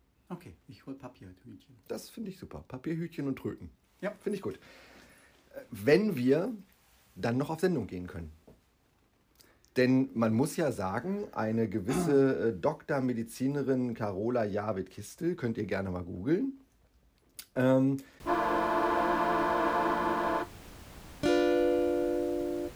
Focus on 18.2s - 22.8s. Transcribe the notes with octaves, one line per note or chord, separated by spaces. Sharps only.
F3 A3 A#3 D4 E4 F4
D4 F4 B4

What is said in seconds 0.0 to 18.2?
Okay, ich hol Papierhütchen. Das finde ich super. Papierhütchen und Tröten. Ja. Finde ich gut. Äh, Wenn wir dann noch auf Sendung gehen können. Denn man muss ja sagen, eine gewisse äh, Doktormedizinerin Carola Javid-Kistel, könnt ihr gerne mal googeln, ähm,